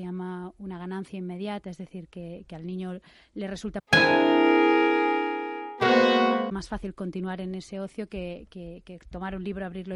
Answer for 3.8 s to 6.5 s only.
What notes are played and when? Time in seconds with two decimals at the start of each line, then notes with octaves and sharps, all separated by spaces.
3.93 C4 D4 E4 G#4 A#4 G#5
5.81 G#3 A#3 B3 F#4 C5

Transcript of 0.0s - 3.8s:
llama una ganancia inmediata, es decir, que, que al niño le resulta